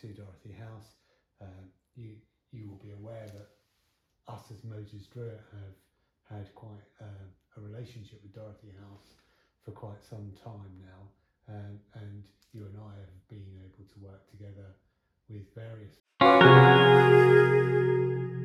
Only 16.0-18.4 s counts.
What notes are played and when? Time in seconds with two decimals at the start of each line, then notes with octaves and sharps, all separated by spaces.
16.21 C#4 F4 F#4 B4 D6
16.41 C3 F3 F#4 G#4 A#4 G#5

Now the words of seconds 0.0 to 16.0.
to Dorothy House. Uh, you you will be aware that us as Mogers Drewett have had quite uh, a relationship with Dorothy House for quite some time now, um, and you and I have been able to work together with various